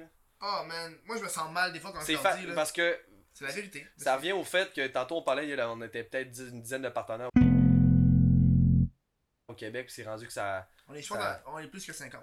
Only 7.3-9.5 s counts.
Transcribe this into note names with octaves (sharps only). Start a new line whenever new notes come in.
F1 B3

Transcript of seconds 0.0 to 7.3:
là. Oh, man. Moi, je me sens mal des fois quand je fa- dis, là. parce que C'est la vérité. ça revient au fait que tantôt on parlait, on était peut-être une dizaine de partenaires